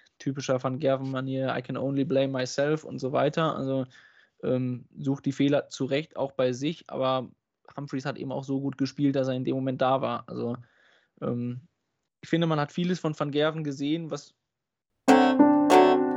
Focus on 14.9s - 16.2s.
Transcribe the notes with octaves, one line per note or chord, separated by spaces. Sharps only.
D3 F#3 A3 C4
D4
D3 F#3 A3 F#4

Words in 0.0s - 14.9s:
typischer Van Gerven-Manier, I can only blame myself und so weiter. Also ähm, sucht die Fehler zu Recht auch bei sich, aber Humphreys hat eben auch so gut gespielt, dass er in dem Moment da war. Also ich finde, man hat vieles von Van Gerven gesehen, was